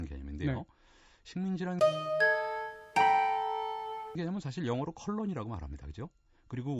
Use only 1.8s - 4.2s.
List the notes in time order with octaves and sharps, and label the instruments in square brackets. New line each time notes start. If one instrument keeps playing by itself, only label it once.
[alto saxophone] D#3 [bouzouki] D#5
[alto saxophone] A4 [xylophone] G#6
[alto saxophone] A4 [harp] G5 B5 [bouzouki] A#5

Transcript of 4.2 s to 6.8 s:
개념은 사실 영어로 컬러니라고 말합니다. 그죠? 그리고